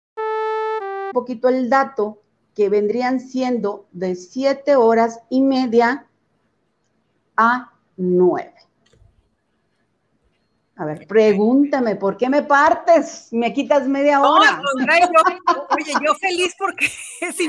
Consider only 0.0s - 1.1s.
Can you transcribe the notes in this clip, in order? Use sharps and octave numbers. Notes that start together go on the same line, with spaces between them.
A4
G4